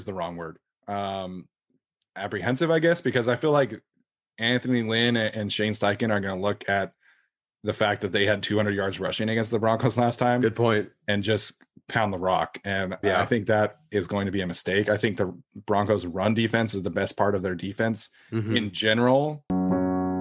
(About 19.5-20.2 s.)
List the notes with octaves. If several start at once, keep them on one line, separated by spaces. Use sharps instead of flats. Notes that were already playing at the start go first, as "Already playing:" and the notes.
Already playing: F#2 F#3 C#4
F#2 F#3 C#4